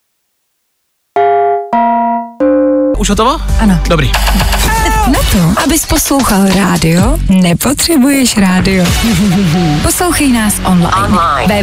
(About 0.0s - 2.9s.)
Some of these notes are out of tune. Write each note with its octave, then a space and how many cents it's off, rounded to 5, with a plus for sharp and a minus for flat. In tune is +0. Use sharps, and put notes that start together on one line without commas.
G#4 -30 F5 +0 G#5 +0
A#3 +0 F5 -10 A#5 +40
D4 +0 C5 +0